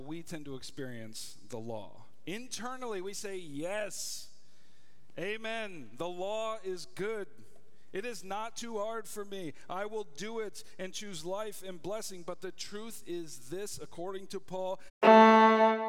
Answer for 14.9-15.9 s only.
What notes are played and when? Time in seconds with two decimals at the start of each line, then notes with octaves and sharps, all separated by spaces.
15.03 A3